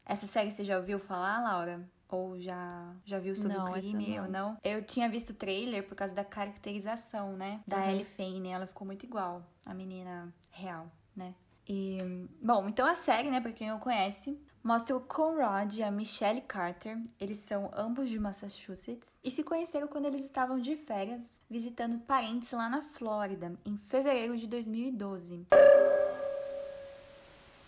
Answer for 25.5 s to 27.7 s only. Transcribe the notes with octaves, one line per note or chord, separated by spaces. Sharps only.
C#5 D5